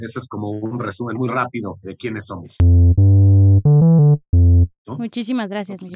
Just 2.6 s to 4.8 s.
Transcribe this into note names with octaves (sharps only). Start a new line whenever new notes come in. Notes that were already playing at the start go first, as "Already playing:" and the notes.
Already playing: F2
G2
D3
E3
D3
F2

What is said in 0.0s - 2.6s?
Eso es como un resumen muy rápido de quiénes somos.